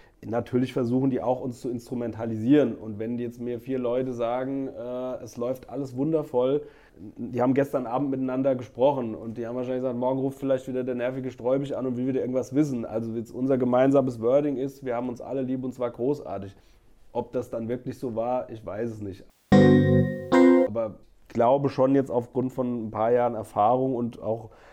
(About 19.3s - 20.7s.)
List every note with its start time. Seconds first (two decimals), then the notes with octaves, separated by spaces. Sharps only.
19.52 G2 D3 B3 F#4 C5 A#6
20.32 C4 F4 B4 C5 A#5 C6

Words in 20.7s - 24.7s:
Aber ich glaube schon jetzt aufgrund von ein paar Jahren Erfahrung und auch